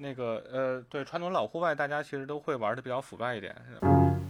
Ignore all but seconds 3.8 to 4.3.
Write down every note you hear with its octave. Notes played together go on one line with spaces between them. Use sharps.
F#2 C#3 F3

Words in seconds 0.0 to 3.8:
那个呃，对传统老户外，大家其实都会玩的比较腐败一点。